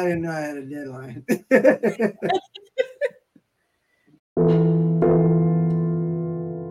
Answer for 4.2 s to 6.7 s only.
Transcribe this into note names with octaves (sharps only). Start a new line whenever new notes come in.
E3 B3 F4 A4
E3 B3 F4 A4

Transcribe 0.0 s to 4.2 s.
I didn't know I had a deadline. You